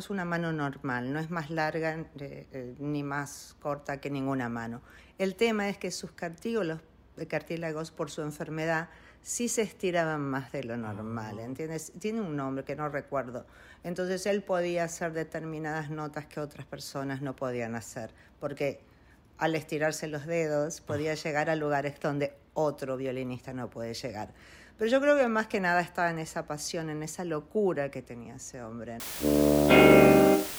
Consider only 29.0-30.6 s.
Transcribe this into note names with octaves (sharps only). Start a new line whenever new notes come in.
D2
G3 C4 D#4